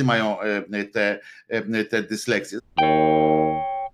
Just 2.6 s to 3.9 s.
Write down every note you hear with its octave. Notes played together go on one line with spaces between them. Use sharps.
D#2 C#5 G5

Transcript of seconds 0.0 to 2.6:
mają te, te dysleksje.